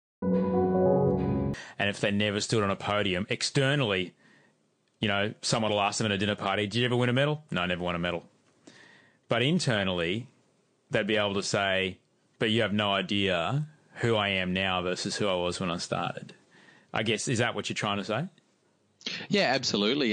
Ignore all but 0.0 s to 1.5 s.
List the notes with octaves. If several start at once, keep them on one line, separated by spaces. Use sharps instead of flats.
F#2 B4
B4
F#2 B4
F#4
F#3 B4
C#5
C#3 G#4
G#4
C#2 B4
C#2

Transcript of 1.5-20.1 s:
And if they never stood on a podium externally, you know, someone will ask them at a dinner party, "Did you ever win a medal?" No, I never won a medal. But internally, they'd be able to say, "But you have no idea who I am now versus who I was when I started." I guess is that what you're trying to say? Yeah, absolutely.